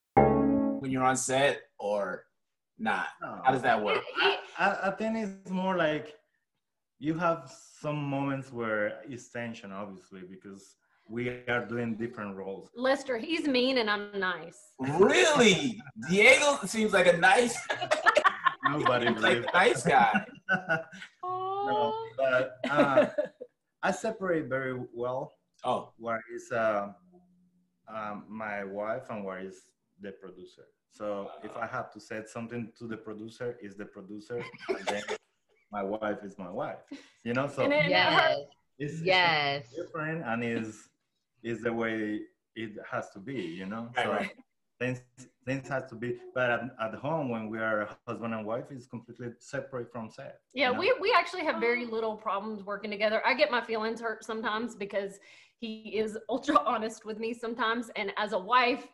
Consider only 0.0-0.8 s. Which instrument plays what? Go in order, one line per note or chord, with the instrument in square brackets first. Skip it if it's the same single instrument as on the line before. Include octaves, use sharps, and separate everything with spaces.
[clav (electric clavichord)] C#2 [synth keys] A3 C#4 D#4 [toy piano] G5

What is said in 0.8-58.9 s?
when you're on set, or not? No. How does that work? I, I, I think it's more like you have some moments where it's tension, obviously, because we are doing different roles. Lester, he's mean and I'm nice. Really? Diego seems like a nice, Nobody like a nice guy. no, but uh, I separate very well Oh, where is uh, um, my wife and where is the producer. So if I have to say something to the producer, is the producer, and then my wife is my wife. You know, so And then- Yes. it's, it's Yes. different and is is the way it has to be. You know, Right, so right. things things has to be. But at, at home, when we are husband and wife, it's completely separate from set. Yeah, you know? we, we actually have very little problems working together. I get my feelings hurt sometimes because he is ultra honest with me sometimes. And as a wife,